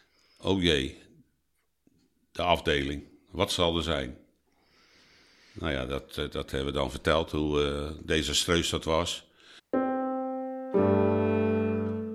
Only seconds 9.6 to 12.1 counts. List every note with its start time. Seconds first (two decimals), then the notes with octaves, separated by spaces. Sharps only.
9.73 C4
10.74 G2 G3 A3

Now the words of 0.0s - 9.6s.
Oh jee, de afdeling. Wat zal er zijn? Nou ja, dat, eh, dat hebben we dan verteld hoe uh, desastreus dat was.